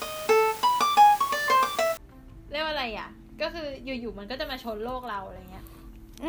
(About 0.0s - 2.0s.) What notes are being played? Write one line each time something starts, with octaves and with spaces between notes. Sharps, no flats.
D#5
A4
B5
D6
G#5
C#6
D5
C5
D6
E5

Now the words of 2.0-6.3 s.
เรียกว่าอะไรอะก็คืออยู่ๆมันก็จะมาชนโลกเราอะไรเงี้ย